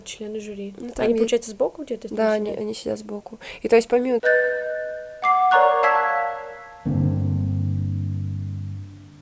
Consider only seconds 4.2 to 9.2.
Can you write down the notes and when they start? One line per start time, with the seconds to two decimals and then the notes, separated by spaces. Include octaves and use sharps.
4.23 B4 D#5 F#6 G6 A6
5.22 F#5 D6 C7
5.51 A#4 C#5 D5 A#5 C#6 F#6
5.83 F5 A5 E6 G#6 B6
6.86 G2 D3 A#3 C4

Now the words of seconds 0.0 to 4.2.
члены жюри. Ну, там Они, есть- получается, сбоку где-то? Да, сидят? они, они сидят сбоку. И то есть помимо